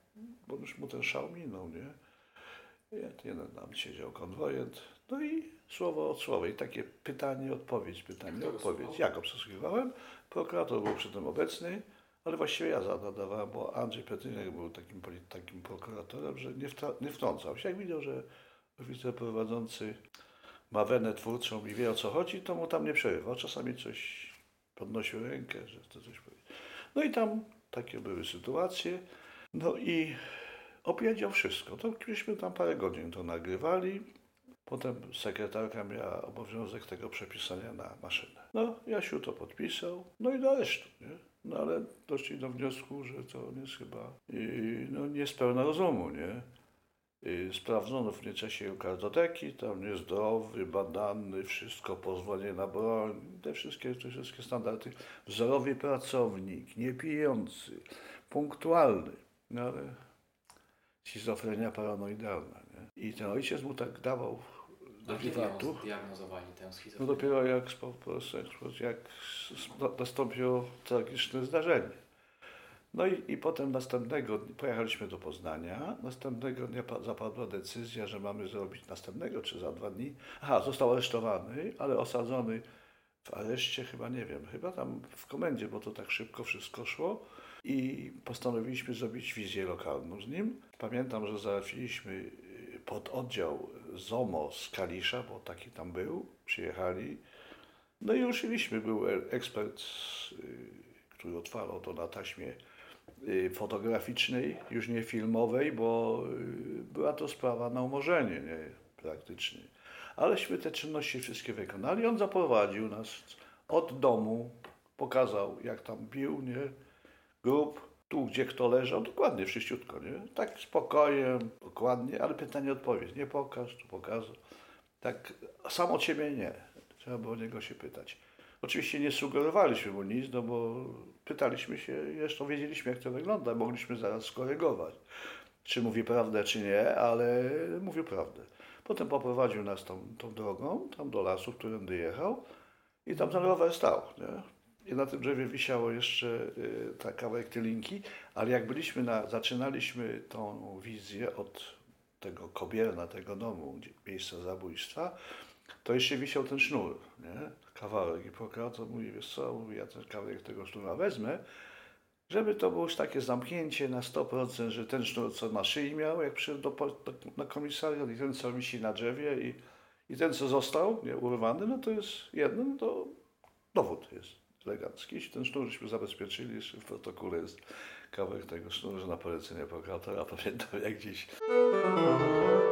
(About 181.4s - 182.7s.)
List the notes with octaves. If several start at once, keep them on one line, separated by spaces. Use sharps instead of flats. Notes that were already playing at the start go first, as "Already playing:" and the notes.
Already playing: A4
B3
G3
F#3
E3
C3
D#3 A4
A4
F#3 B4
G3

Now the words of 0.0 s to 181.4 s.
bo już mu ten szał minął, nie. Jeden tam siedział konwojent, no i słowo od słowa i takie pytanie, odpowiedź, pytanie, Kto odpowiedź. Ja go przesłuchiwałem, prokurator był przy tym obecny, ale właściwie ja zadawałem, bo Andrzej Petryniak był takim, takim prokuratorem, że nie, nie wtrącał się. Jak widział, że oficer prowadzący ma wenę twórczą i wie o co chodzi, to mu tam nie przerywał. Czasami coś podnosił rękę, że chce coś powiedzieć. No i tam takie były sytuacje. No i opowiedział wszystko. To myśmy tam parę godzin to nagrywali. Potem sekretarka miała obowiązek tego przepisania na maszynę. No, Jasiu to podpisał, no i do aresztu, nie? No ale doszli do wniosku, że to jest chyba yy, no, niespełna rozumu, nie? Sprawdzono w nieczasie jego kartoteki, tam niezdrowy, badany, wszystko, pozwolenie na broń, te wszystkie, te wszystkie standardy. Wzorowy pracownik, niepijący, punktualny, no ale schizofrenia paranoidalna, nie? I ten ojciec mu tak dawał do wiwatu. zdiagnozowali tę No schizofrenię? dopiero jak, po prostu jak nastąpiło tragiczne zdarzenie. No i, i potem następnego, dnia- pojechaliśmy do Poznania, następnego dnia pa- zapadła decyzja, że mamy zrobić następnego, czy za dwa dni. Aha, został aresztowany, ale osadzony w areszcie chyba, nie wiem, chyba tam w komendzie, bo to tak szybko wszystko szło. I postanowiliśmy zrobić wizję lokalną z nim. Pamiętam, że załatwiliśmy y, pod oddział ZOMO z Kalisza, bo taki tam był, przyjechali. No i ruszyliśmy. Był ekspert, y, który otwarł to na taśmie y, fotograficznej, już nie filmowej, bo była to sprawa na umorzenie nie, praktycznie. Aleśmy te czynności wszystkie wykonali. On zaprowadził nas od domu, pokazał jak tam bił, nie, grób, tu, gdzie kto leżał, dokładnie, wszyściutko, nie? Tak spokojem, dokładnie, ale pytanie, odpowiedź. Nie pokaż, tu pokażę. Tak samo ciebie nie. Trzeba było o niego się pytać. Oczywiście nie sugerowaliśmy mu nic, no bo pytaliśmy się, zresztą wiedzieliśmy, jak to wygląda, mogliśmy zaraz skorygować, czy mówi prawdę, czy nie, ale mówił prawdę. Potem poprowadził nas tą, tą drogą, tam do lasu, którędy jechał i tam ten rower stał. Nie? I na tym drzewie wisiało jeszcze y, ta kawałek tylinki, ale jak byliśmy na, zaczynaliśmy tą wizję od tego kobierna, tego domu, miejsca zabójstwa, to jeszcze wisiał ten sznur, nie? kawałek. I prokurator mówi, wiesz co, mówi, ja ten kawałek tego sznura wezmę, żeby to było już takie zamknięcie na 100%, że ten sznur, co na szyi miał, jak przyszedł do, do, na komisariat i ten, co wisi na drzewie i, i ten, co został nie, urwany, no to jest jedno, no to dowód jest elegancki. Jeśli ten sznur żeśmy zabezpieczyli, jeszcze w protokole jest kawałek tego sznuru, że na polecenie prokuratora, pamiętam jak gdzieś...